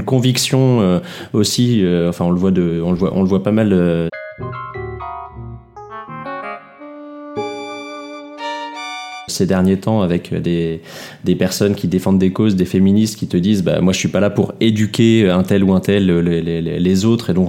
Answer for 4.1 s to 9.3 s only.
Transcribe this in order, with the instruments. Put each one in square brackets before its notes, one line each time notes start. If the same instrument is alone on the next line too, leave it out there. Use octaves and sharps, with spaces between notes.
[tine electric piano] C#5 D#5 F#6 G#6 C7
A1 G2 B2 G4 D#5 C6
C6 C#6 E6 F6
D2 A2 F#4 G4 B6
F5 F#5 A#5 B5 C#6 D#6
C2 A#2
[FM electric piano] G#4
[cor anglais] A3
[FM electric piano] D#2 A#2 [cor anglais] C4
[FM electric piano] C#4 G5 [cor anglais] F#4
[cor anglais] G#3 [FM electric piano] D5 F5 D6
[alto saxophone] D4
[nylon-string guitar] G#4 [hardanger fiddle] D6
[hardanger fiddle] A#4 D5
F#5 D6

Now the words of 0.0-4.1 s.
conviction euh, aussi. euh, enfin, on le voit de, on le voit, on le voit pas mal euh,